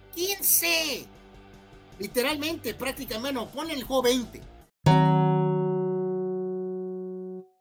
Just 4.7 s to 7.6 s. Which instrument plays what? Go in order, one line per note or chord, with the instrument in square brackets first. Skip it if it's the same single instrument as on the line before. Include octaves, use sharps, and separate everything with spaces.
[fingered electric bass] D#3 C4 [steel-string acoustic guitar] F#3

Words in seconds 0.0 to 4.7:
15. Literalmente, prácticamente, no, pone el juego 20.